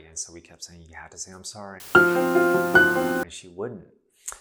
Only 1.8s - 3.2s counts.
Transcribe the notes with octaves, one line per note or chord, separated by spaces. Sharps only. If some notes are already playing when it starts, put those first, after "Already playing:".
F3 F6
C4
F4
F3
F3 F#6
C4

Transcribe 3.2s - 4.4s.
And she wouldn't.